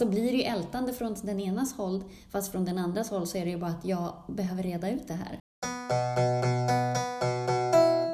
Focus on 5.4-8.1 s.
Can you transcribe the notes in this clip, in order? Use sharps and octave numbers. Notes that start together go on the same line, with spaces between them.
B3
B2
B2
B2
B3
B3
B2
B2
E4